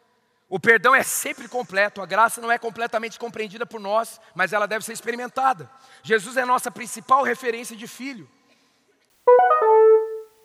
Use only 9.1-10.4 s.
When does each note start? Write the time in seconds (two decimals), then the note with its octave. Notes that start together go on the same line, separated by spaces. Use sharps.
9.27 B4
9.39 F#5
9.50 D#5
9.62 A4